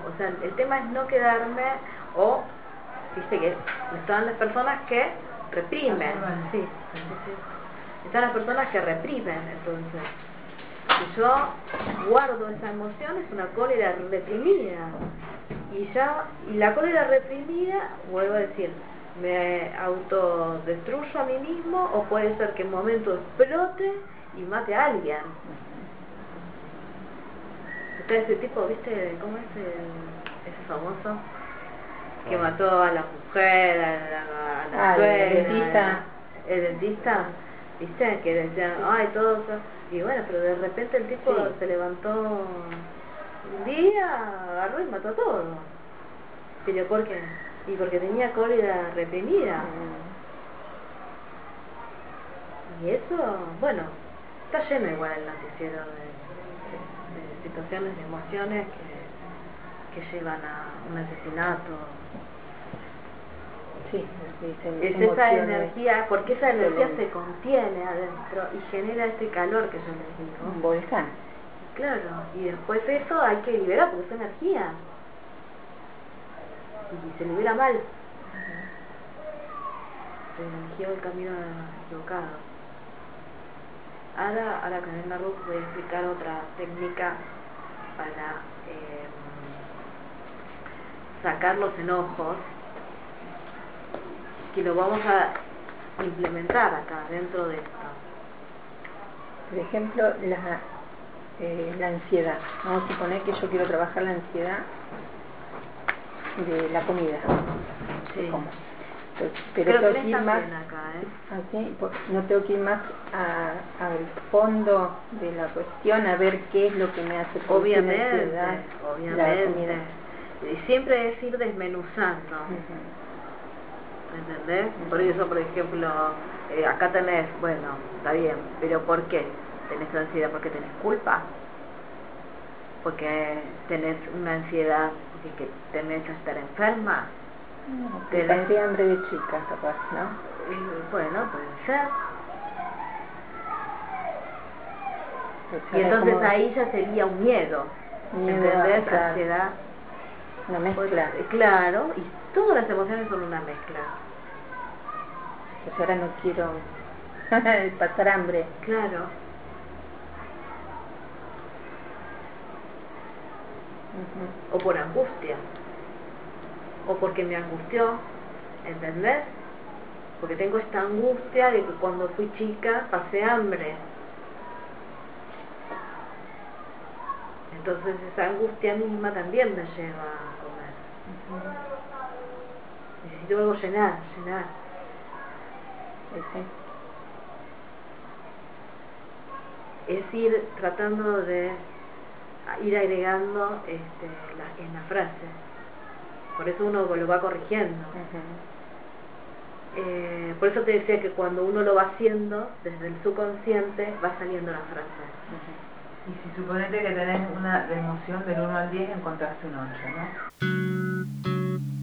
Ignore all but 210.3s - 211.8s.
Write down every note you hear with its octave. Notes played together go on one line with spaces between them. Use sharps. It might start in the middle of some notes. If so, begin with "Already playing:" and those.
C#3 F#3 G#3 D4
C#3 F#3 G#3 D4